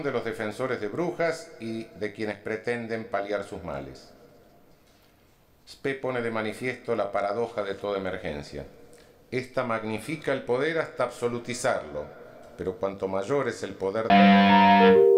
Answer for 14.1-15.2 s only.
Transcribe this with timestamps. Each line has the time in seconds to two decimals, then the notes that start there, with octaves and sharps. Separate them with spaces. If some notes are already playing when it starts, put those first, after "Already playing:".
Already playing: G2 F5
14.19 C5
14.34 C5
14.49 A#5
14.65 F5
14.80 A#4
14.95 G4